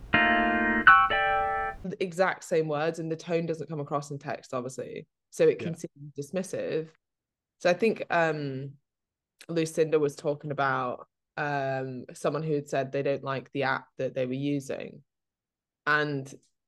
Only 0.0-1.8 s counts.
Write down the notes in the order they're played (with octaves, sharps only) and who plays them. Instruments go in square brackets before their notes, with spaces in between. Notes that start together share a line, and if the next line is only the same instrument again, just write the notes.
[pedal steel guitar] A3 A#3 D#4 F4
G5 C#6 E6 F#6
A4 D5 E5 G5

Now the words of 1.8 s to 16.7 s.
exact same words, and the tone doesn't come across in text, obviously. So it can Yeah. seem dismissive. So I think um Lucinda was talking about um someone who had said they don't like the app that they were using. And